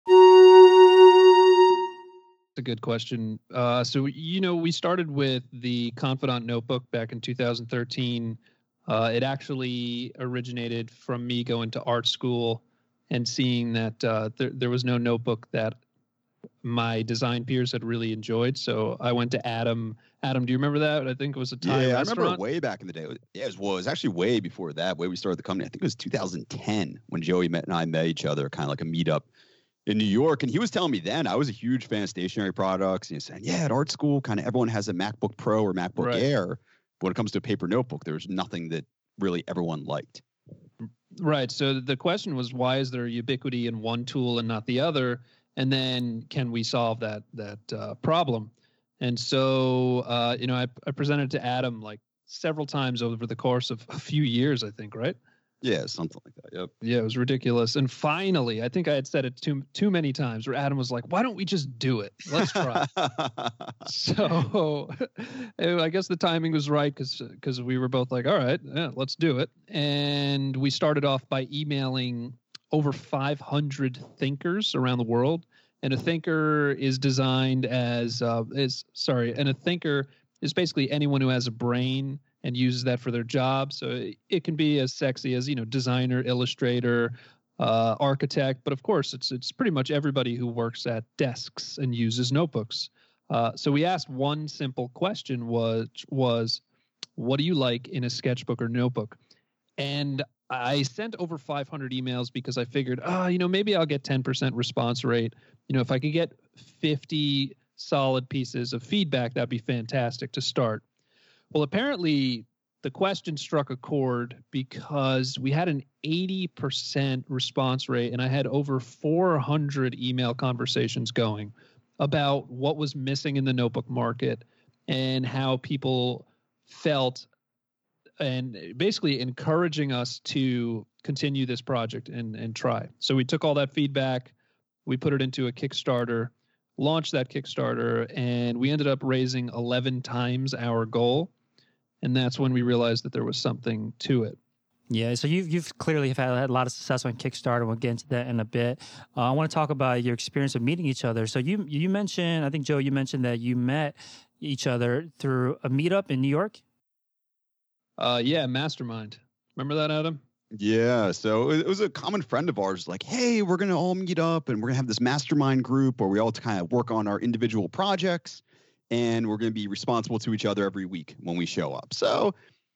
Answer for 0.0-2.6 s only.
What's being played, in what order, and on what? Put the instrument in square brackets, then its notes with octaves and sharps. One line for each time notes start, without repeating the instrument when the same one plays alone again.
[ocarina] F#4 [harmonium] A#5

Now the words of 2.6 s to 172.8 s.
a good question. Uh, so you know, we started with the Confidant Notebook back in 2013. Uh, it actually originated from me going to art school and seeing that uh, there, there was no notebook that my design peers had really enjoyed. So I went to Adam. Adam, do you remember that? I think it was a Thai yeah, restaurant. I remember way back in the day. Yeah, it was, well, it was actually way before that. Way we started the company. I think it was 2010 when Joey met and I met each other, kind of like a meetup in New York, and he was telling me then I was a huge fan of stationery products. And he said, "Yeah, at art school, kind of everyone has a MacBook Pro or MacBook right. Air, but when it comes to a paper notebook, there's nothing that really everyone liked." Right. So the question was, why is there ubiquity in one tool and not the other? And then, can we solve that that uh, problem? And so, uh, you know, I, I presented to Adam like several times over the course of a few years, I think, right? Yeah, something like that. Yep. Yeah, it was ridiculous. And finally, I think I had said it too too many times where Adam was like, "Why don't we just do it? Let's try." so, I guess the timing was right cuz cuz we were both like, "All right, yeah, let's do it." And we started off by emailing over 500 thinkers around the world. And a thinker is designed as uh, is sorry, and a thinker is basically anyone who has a brain and uses that for their job. So it can be as sexy as you know designer, illustrator, uh, architect, but of course it's it's pretty much everybody who works at desks and uses notebooks. Uh, so we asked one simple question was was what do you like in a sketchbook or notebook? And I sent over 500 emails because I figured, ah, oh, you know, maybe I'll get 10% response rate. You know, if I could get 50 solid pieces of feedback, that'd be fantastic to start. Well, apparently the question struck a chord because we had an 80% response rate and I had over 400 email conversations going about what was missing in the notebook market and how people felt and basically encouraging us to continue this project and, and try. So we took all that feedback, we put it into a Kickstarter, launched that Kickstarter, and we ended up raising 11 times our goal and that's when we realized that there was something to it. Yeah, so you've you've clearly have had a lot of success on Kickstarter. We'll get into that in a bit. Uh, I want to talk about your experience of meeting each other. So you you mentioned, I think Joe, you mentioned that you met each other through a meetup in New York. Uh, yeah, Mastermind. Remember that, Adam? Yeah, so it was a common friend of ours. Like, hey, we're gonna all meet up, and we're gonna have this mastermind group where we all kind of work on our individual projects and we're going to be responsible to each other every week when we show up. So